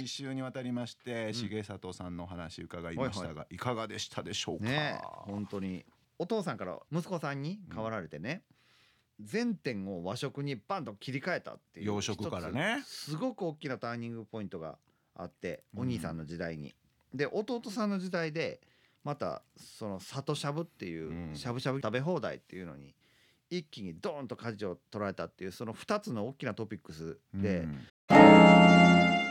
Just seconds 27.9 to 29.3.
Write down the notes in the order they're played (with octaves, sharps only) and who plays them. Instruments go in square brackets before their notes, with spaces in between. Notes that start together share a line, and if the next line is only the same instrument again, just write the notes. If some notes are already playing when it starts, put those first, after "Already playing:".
[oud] F2 D#4 [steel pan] E3 C#4 [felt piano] G#3 A4 [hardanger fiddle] F5